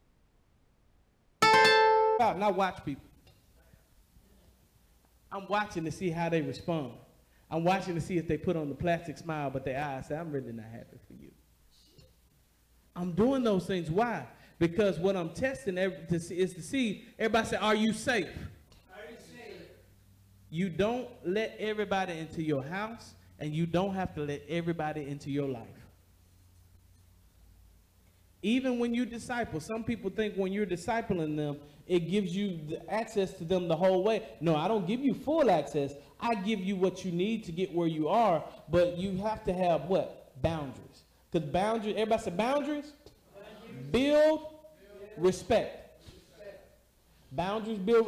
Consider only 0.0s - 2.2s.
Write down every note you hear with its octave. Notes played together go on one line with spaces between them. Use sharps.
A4
C5
A5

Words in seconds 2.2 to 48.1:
out and I watch people. I'm watching to see how they respond. I'm watching to see if they put on the plastic smile, but their eyes say, I'm really not happy for you. I'm doing those things. Why? Because what I'm testing to see, is to see, everybody say, are you safe? Are you safe? You don't let everybody into your house, and you don't have to let everybody into your life. Even when you disciple, some people think when you're discipling them, it gives you access to them the whole way. No, I don't give you full access. I give you what you need to get where you are, but you have to have what? Boundaries. Because boundaries, everybody say boundaries? boundaries. Build, respect. respect. Boundaries build